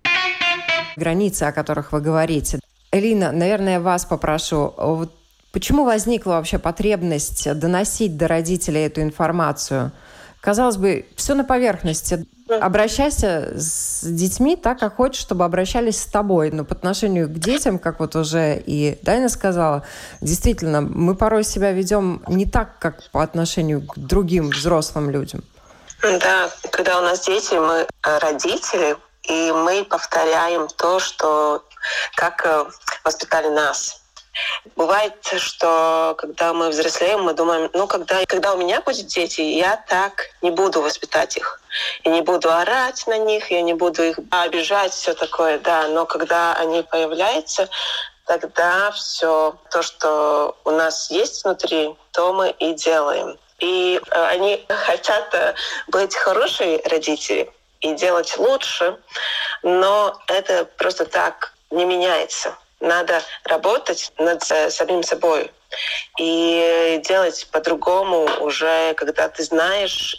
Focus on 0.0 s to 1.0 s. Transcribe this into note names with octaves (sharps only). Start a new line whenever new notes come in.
F4
F#4
F4
E4